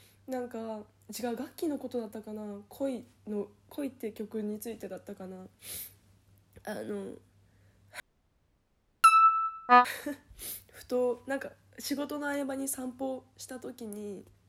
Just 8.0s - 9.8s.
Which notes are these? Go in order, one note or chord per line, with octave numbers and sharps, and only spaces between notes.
E6
B3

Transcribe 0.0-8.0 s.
なんか違う楽器のことだったかな。恋の恋って曲についてだったかな。あの